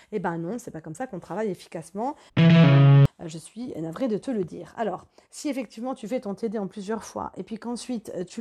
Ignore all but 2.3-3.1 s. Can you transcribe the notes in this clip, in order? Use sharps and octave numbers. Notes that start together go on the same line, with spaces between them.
E3
E3
C#3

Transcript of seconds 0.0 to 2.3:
Eh ben non, c'est pas comme ça qu'on travaille efficacement.